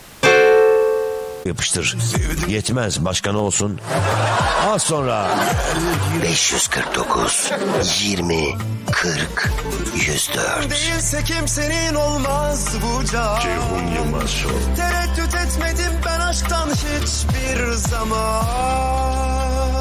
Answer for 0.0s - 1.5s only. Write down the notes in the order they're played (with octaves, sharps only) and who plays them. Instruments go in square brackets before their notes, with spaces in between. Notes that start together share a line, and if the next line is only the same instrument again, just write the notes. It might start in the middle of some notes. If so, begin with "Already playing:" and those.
[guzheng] F#4 A4 C5 D5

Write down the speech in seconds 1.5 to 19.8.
yapıştır. Yetmez başkanı olsun. Az sonra 549 20 40 104 Değilse kimsenin olmaz bu can. Ceyhun Yılmaz Show. Tereddüt etmedim ben aşktan hiçbir zaman.